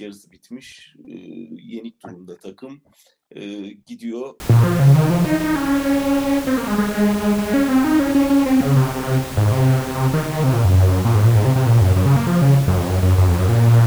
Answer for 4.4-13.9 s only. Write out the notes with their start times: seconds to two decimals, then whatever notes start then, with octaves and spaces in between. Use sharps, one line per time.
4.49 A#2
4.64 F3
4.79 C#3
4.94 D#3
5.10 F3
5.25 D#4
5.40 D#4
5.56 C#4
6.47 C4
6.57 A#3
6.67 G#3
6.78 G#3
7.39 G#3
7.54 C#4
7.69 C4
7.84 D#4
8.00 C#4
8.15 C#4
8.30 C#4
8.46 C4
8.61 C#3
8.76 C3
9.37 G#2
9.52 C3
10.13 D#3
10.43 C3
10.53 A#2
10.65 F#2
11.05 A#2
11.15 G#2
11.25 A#2
11.35 G#2
11.45 C3
11.56 C3
11.66 A#2
11.81 F#2
11.96 F#2
12.06 C#3
12.16 A#3
12.27 F3
12.42 C#3
12.68 F#2
12.78 F2
12.87 F#2
13.03 F#2
13.18 F#2
13.28 F2
13.39 F#2
13.49 A#2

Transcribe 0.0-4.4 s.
yarısı bitmiş e, yenik durumda takım e, gidiyor